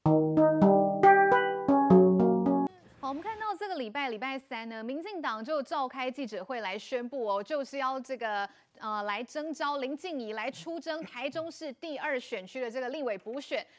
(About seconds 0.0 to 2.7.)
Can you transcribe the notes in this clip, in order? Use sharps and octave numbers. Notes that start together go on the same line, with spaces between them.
D#3
D#4
G3
G4
B4
C#4
F#3
A#3
C#4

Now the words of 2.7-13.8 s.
好，我们看到这个礼拜礼拜三呢，民进党就召开记者会来宣布哦，就是要这个。呃，来征召林静怡来出征台中市第二选区的这个立委补选。